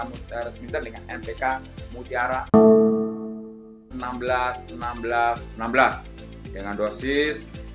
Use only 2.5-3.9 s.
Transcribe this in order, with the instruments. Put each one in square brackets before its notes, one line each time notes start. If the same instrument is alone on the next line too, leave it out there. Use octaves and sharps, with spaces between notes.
[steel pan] A3